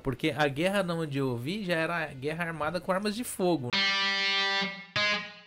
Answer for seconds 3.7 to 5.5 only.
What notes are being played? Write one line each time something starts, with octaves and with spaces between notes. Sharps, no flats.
G3
G#3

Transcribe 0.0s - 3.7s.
Porque a guerra na onde eu vi já era guerra armada com armas de fogo,